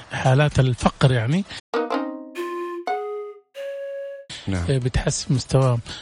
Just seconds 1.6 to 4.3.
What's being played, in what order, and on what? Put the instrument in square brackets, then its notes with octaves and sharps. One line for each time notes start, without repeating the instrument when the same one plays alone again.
[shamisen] A#3 B3 D#4
C4 C#4 D#4
[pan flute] F4
[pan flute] G#4 [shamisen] F#5
[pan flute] C#5